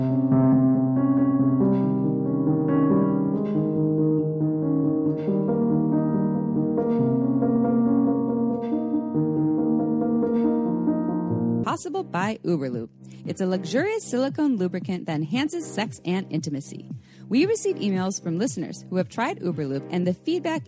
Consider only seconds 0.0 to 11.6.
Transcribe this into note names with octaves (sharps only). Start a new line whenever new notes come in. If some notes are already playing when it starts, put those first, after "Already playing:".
Already playing: C3
C#4
C3
C3
C3
C#4
C#4
C3
G3
D#3
D#3
C#4
D#3
C#4
G3
C#4
G#3
D#3
D#3
D#3
D#3
D#3
C#4
D#3
D#3
G3
A#3
D#3
D#4
G3
A#3
D#3
A#3
C3
C#4
A#3
A#3
C#4
A#3
A#3
A#3
D#4
D#4
D#3
D#3
A#3
A#3
A#3
A#3
D#4
F3
D#4
F3
A#2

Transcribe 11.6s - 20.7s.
possible by Uberlube. It's a luxurious silicone lubricant that enhances sex and intimacy. We receive emails from listeners who have tried Uberlube, and the feedback